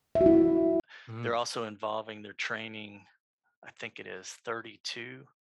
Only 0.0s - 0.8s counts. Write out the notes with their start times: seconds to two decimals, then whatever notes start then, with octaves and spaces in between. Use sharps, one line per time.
0.15 E5
0.21 F#4
0.26 E4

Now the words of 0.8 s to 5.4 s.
Mm. They're also involving their training, I think it is 32